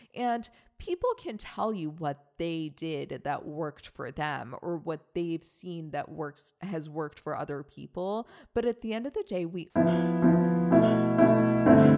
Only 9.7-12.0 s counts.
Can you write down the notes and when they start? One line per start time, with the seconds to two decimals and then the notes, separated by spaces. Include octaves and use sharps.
9.76 F3 B3 E4
10.22 F3 B3 E4
10.71 B2 A3 E4
11.18 B2 A3 E4
11.65 G2 D3 A3 C4 E4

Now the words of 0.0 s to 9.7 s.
And people can tell you what they did that worked for them or what they've seen that works has worked for other people, but at the end of the day we